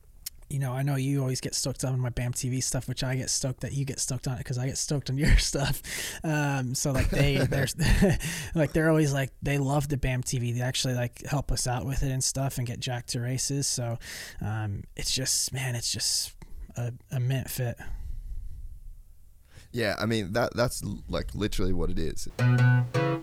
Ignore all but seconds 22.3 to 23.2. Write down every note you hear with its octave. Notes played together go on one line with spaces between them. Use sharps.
B2
B2
C#3 E3